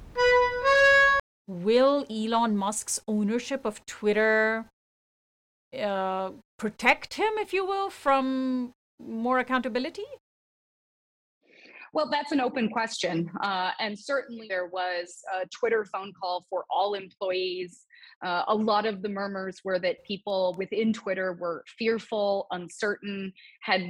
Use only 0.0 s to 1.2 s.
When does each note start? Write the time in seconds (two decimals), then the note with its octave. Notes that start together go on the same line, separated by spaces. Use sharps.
0.18 B4
0.64 C#5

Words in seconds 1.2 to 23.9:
will Elon Musk's ownership of Twitter uh, protect him, if you will, from more accountability? Well, that's an open question. Uh, and certainly there was a Twitter phone call for all employees uh, a lot of the murmurs were that people within Twitter were fearful, uncertain, had